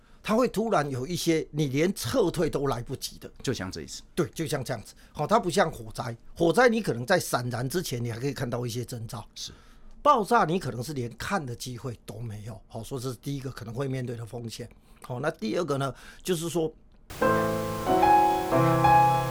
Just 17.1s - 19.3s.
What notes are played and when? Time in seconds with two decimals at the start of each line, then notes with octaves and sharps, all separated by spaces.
17.21 A2 E3 A3 C5
17.86 F#3 C4 E4 F#5
18.02 G#5
18.52 C3 E3 C4 E4
18.84 G#5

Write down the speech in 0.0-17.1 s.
它会突然有一些你连撤退都来不及的，就像这一次，对，就像这样子。好，它不像火灾，火灾你可能在闪燃之前，你还可以看到一些征兆。是，爆炸你可能是连看的机会都没有。好，说这是第一个可能会面对的风险。好，那第二个呢，就是说